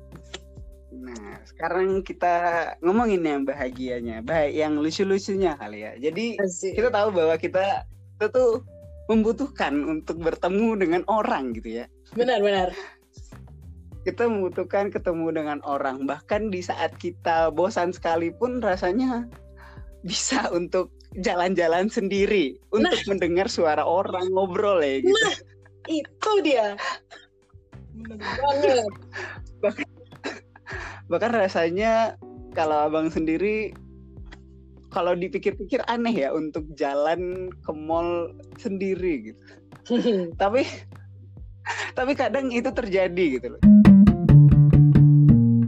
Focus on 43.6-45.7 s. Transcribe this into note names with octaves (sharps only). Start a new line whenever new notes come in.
G#3
G3
F3
D3
D3
D3
D3
A#2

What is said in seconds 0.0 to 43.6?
nah sekarang kita ngomongin yang bahagianya baik yang lucu-lucunya kali ya jadi Asik. kita tahu bahwa kita kita tuh membutuhkan untuk bertemu dengan orang gitu ya. benar-benar Kita membutuhkan ketemu dengan orang. Bahkan di saat kita bosan sekalipun rasanya bisa untuk jalan-jalan sendiri. Untuk mendengar suara orang ngobrol ya gitu. Nah, itu dia. Banget. Bahkan rasanya kalau abang sendiri kalau dipikir-pikir aneh ya untuk jalan ke mall sendiri gitu. tapi tapi kadang itu terjadi gitu loh.